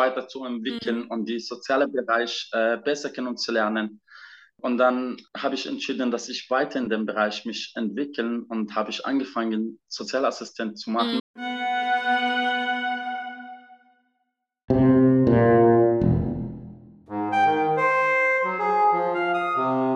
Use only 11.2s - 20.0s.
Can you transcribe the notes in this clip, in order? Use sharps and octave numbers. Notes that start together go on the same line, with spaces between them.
B3 F#5
C3
A#2
E1
G#2
G5
D#3
C5
F#3
G#4
F3
F5
D#6
C3